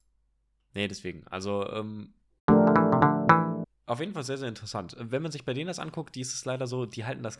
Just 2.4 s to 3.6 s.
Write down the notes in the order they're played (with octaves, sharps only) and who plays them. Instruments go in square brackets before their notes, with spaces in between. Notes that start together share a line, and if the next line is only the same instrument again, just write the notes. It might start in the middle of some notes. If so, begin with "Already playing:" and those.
[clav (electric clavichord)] D3 [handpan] F3 A3 D4 G4 A#4
[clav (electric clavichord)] D3
E3
C3
D3
E3